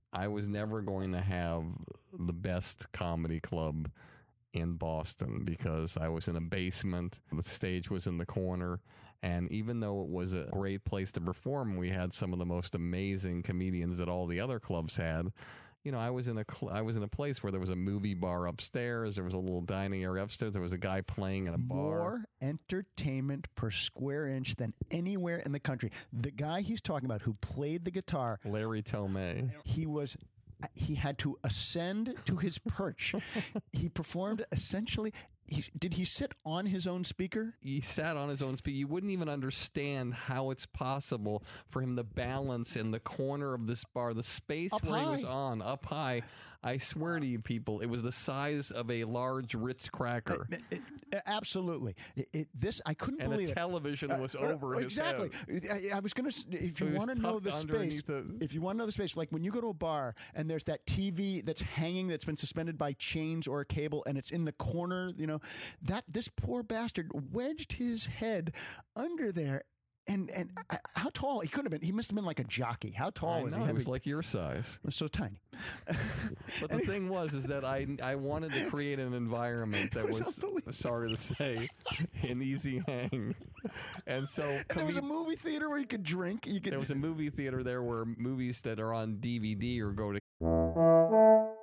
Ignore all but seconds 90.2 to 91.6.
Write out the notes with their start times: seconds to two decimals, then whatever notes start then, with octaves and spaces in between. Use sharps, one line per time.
90.41 E2
90.76 E3
91.10 A3